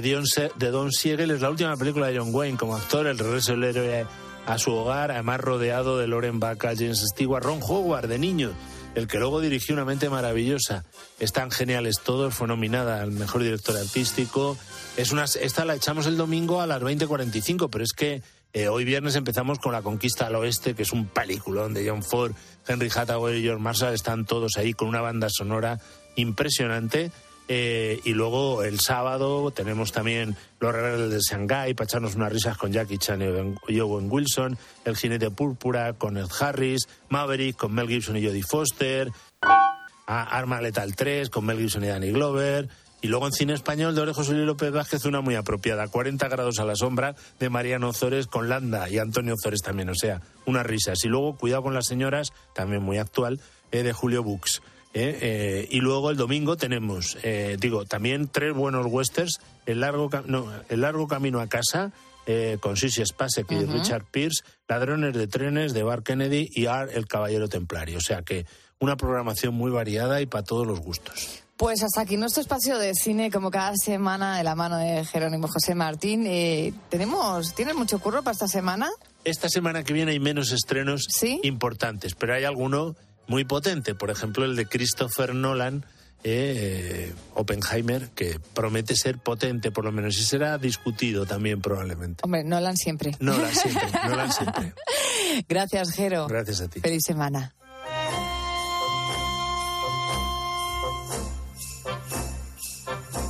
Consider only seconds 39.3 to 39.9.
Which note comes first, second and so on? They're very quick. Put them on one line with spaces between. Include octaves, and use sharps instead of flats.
F#6 C#6 G5